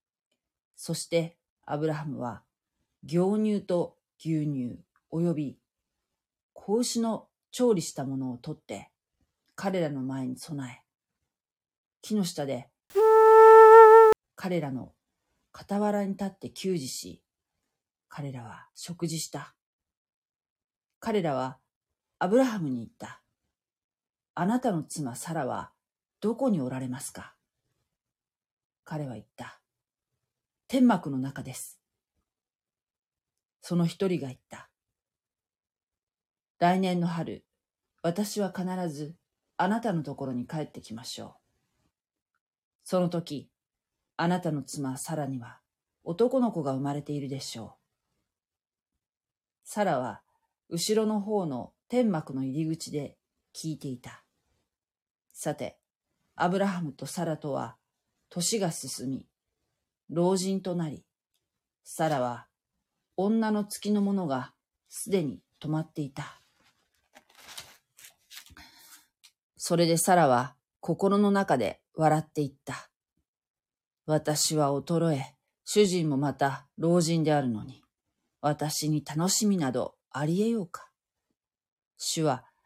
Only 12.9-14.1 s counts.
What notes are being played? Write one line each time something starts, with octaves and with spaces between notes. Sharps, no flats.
G4
A4